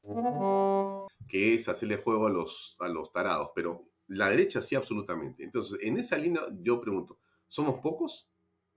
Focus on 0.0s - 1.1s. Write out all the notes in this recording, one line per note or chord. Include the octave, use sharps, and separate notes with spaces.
G#2
A#3
B3
D3
G3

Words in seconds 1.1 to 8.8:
que es hacerle juego a los, a los tarados, pero la derecha sí, absolutamente. Entonces, en esa línea yo pregunto, ¿somos pocos?